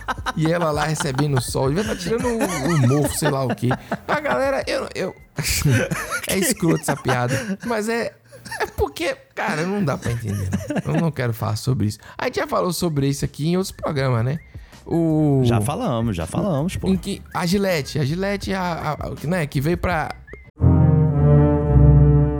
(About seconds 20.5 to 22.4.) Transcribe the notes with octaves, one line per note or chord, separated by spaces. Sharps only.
F2 C3 D#3
D#2 D3
C2 B2 D3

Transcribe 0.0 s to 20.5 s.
E ela lá recebendo o sol. Devia estar tirando um, um mofo, sei lá o quê. A galera, eu. eu... é escroto essa piada. Mas é. É porque, cara, não dá pra entender. Não. Eu não quero falar sobre isso. A gente já falou sobre isso aqui em outros programas, né? O... Já falamos, já falamos, pô. Em que a Gillette, a Gillette, a, a- a- né, que veio pra.